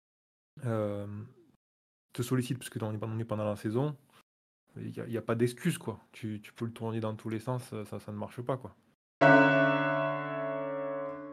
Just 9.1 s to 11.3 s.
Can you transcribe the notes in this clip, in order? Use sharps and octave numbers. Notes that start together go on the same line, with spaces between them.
D3 C#4 E5 A#5 F#6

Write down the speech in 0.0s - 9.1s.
te sollicite parce que on est pendant la saison, il n'y a, pas d'excuse, quoi. Tu, tu peux le tourner dans tous les sens, ça, ça ne marche pas, quoi.